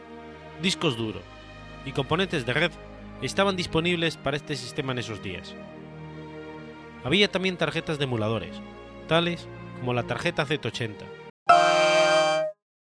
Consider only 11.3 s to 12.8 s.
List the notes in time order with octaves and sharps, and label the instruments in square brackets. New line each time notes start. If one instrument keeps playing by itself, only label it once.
[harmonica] D#3 F3 G5 [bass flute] D#5 [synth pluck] F5 E6